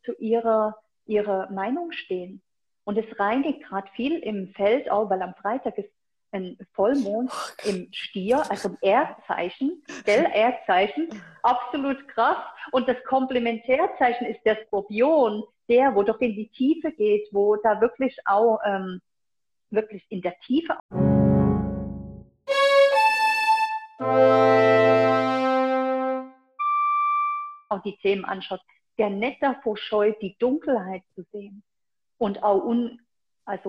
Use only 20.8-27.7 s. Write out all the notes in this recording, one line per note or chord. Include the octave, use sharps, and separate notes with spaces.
A#1 F2 C#3 F#3 G#3
C#5
A5
A#2 C4 A4 E5
D6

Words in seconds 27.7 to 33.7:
auch die Themen anschaut, der nicht davor scheut, die Dunkelheit zu sehen und auch un, also